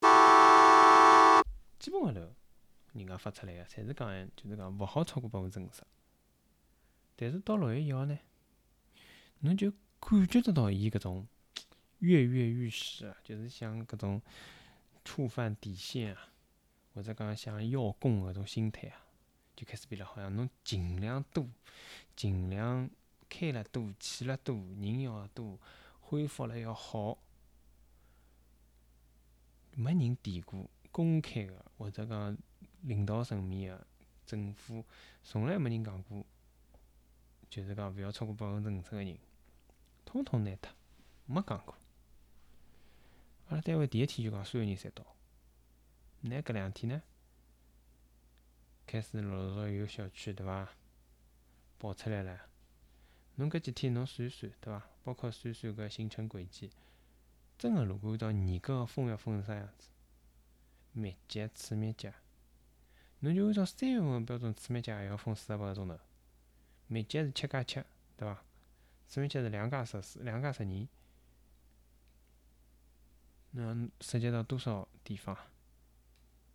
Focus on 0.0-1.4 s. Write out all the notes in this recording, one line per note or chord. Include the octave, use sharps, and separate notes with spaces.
E4 F#4 G4 A4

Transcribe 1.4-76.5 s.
基本高头人家发出来个，侪是讲，就是讲勿好超过百分之五十。但是到六月一号呢，侬就感觉得到伊搿种。跃跃欲试啊，就是像搿种触犯底线啊，或者讲想邀功搿种心态啊，就开始变了。好像侬尽量多，尽量开了多，去了多，人要多，恢复了要好。没人提过公开个，或者讲领导层面个政府，从来没人讲过，就是讲勿要超过百分之五十个人，统统拿脱，没讲过。阿拉单位第一天就讲所有人侪到，那搿两天呢，开始陆陆续续有小区对伐，跑出来了。侬搿几天侬算一算对伐？包括算一算搿行程轨迹，真个如果按照严格个封要封成啥样子？密集次密集，侬就按照三月份标准，次密集也要封四十八个钟头。密集是七加七，对伐？次密集是两加十四，两加十二。那涉及到多少地方？